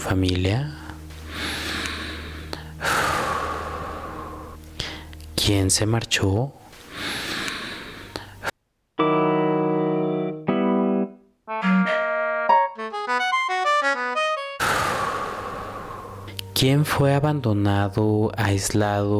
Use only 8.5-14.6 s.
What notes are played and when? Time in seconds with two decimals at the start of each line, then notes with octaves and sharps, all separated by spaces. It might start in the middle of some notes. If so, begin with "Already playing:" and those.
8.99 D#3 F#3 E4 D6
10.48 G3 B3 E4
11.48 A3
11.62 F#3 A#3
11.86 D#5
12.49 C#5 A#5
12.78 A3
12.93 G#4
13.08 B3
13.20 F#5
13.32 C6
13.49 F#4
13.65 D5
13.82 C#4
13.95 B3
14.15 D#5
14.36 C#5